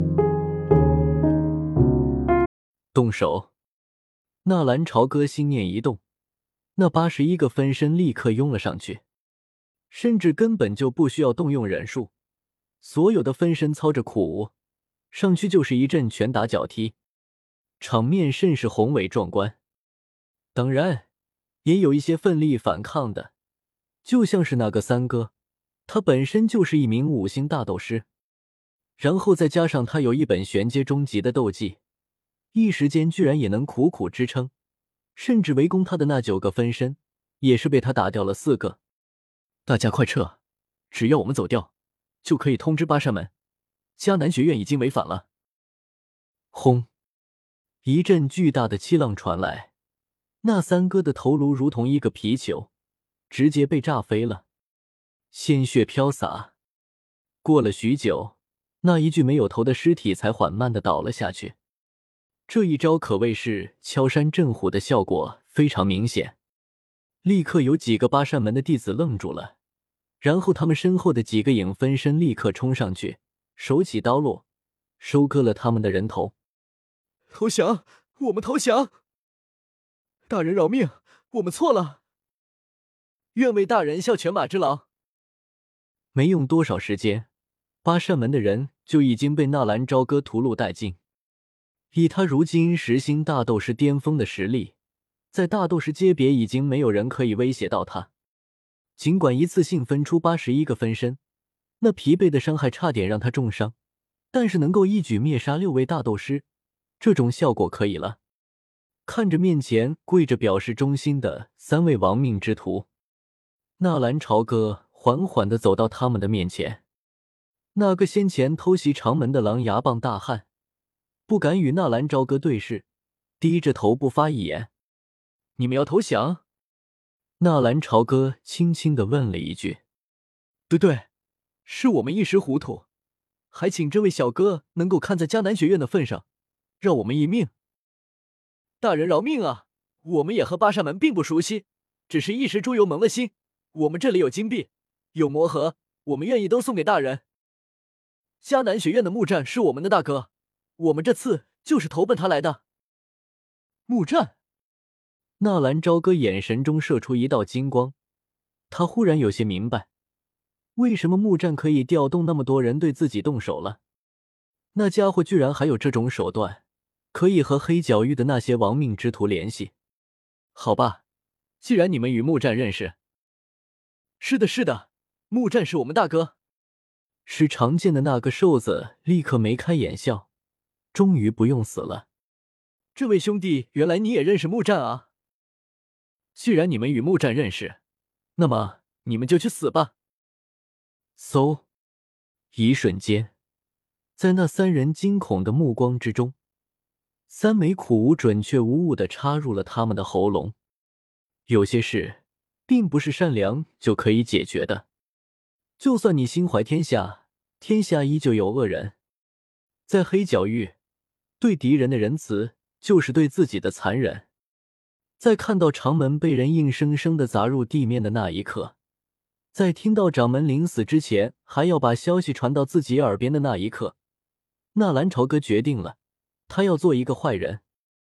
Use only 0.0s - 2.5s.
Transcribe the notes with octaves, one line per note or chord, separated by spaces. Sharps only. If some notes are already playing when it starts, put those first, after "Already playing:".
Already playing: F2 D#3
G#4
D#2 C#3 G#4
D#4
C#2 B2
F4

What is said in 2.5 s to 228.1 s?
动手！纳兰朝歌心念一动，那八十一个分身立刻拥了上去，甚至根本就不需要动用忍术，所有的分身操着苦。无，上去就是一阵拳打脚踢，场面甚是宏伟壮观。当然，也有一些奋力反抗的，就像是那个三哥，他本身就是一名五星大斗师。然后再加上他有一本玄阶中级的斗技，一时间居然也能苦苦支撑，甚至围攻他的那九个分身也是被他打掉了四个。大家快撤！只要我们走掉，就可以通知八扇门，迦南学院已经违反了。轰！一阵巨大的气浪传来，那三哥的头颅如同一个皮球，直接被炸飞了，鲜血飘洒。过了许久。那一具没有头的尸体才缓慢的倒了下去。这一招可谓是敲山震虎的效果非常明显，立刻有几个八扇门的弟子愣住了，然后他们身后的几个影分身立刻冲上去，手起刀落，收割了他们的人头。投降！我们投降！大人饶命！我们错了！愿为大人效犬马之劳。没用多少时间。八扇门的人就已经被纳兰朝歌屠戮殆尽。以他如今十星大斗师巅峰的实力，在大斗师阶别已经没有人可以威胁到他。尽管一次性分出八十一个分身，那疲惫的伤害差点让他重伤，但是能够一举灭杀六位大斗师，这种效果可以了。看着面前跪着表示忠心的三位亡命之徒，纳兰朝歌缓缓的走到他们的面前。那个先前偷袭长门的狼牙棒大汉，不敢与纳兰朝歌对视，低着头不发一言。你们要投降？纳兰朝歌轻轻的问了一句。对对，是我们一时糊涂，还请这位小哥能够看在迦南学院的份上，让我们一命。大人饶命啊！我们也和八扇门并不熟悉，只是一时猪油蒙了心。我们这里有金币，有魔盒，我们愿意都送给大人。迦南学院的木战是我们的大哥，我们这次就是投奔他来的。木战，纳兰朝歌眼神中射出一道金光，他忽然有些明白，为什么木战可以调动那么多人对自己动手了。那家伙居然还有这种手段，可以和黑角域的那些亡命之徒联系。好吧，既然你们与木战认识，是的，是的，木战是我们大哥。使长剑的那个瘦子立刻眉开眼笑，终于不用死了。这位兄弟，原来你也认识木战啊！既然你们与木战认识，那么你们就去死吧！嗖！一瞬间，在那三人惊恐的目光之中，三枚苦无准确无误的插入了他们的喉咙。有些事，并不是善良就可以解决的。就算你心怀天下，天下依旧有恶人。在黑角域，对敌人的仁慈就是对自己的残忍。在看到长门被人硬生生的砸入地面的那一刻，在听到掌门临死之前还要把消息传到自己耳边的那一刻，纳兰朝歌决定了，他要做一个坏人，